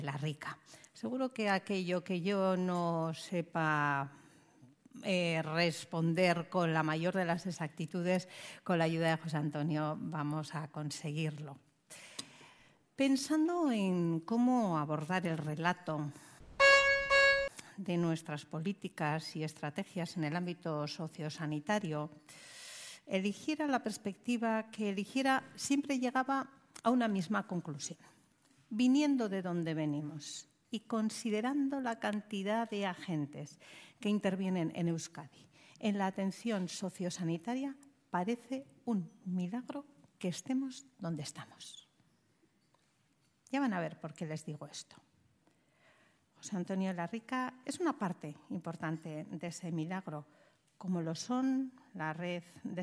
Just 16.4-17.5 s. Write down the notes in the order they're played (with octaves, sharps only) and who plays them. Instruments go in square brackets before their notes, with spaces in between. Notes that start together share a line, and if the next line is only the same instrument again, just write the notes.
[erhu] C#5
C#5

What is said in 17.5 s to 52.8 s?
de nuestras políticas y estrategias en el ámbito sociosanitario, eligiera la perspectiva que eligiera siempre llegaba a una misma conclusión, viniendo de donde venimos y considerando la cantidad de agentes que intervienen en Euskadi en la atención sociosanitaria, parece un milagro que estemos donde estamos. Ya van a ver por qué les digo esto. José Antonio Larrica es una parte importante de ese milagro, como lo son la Red de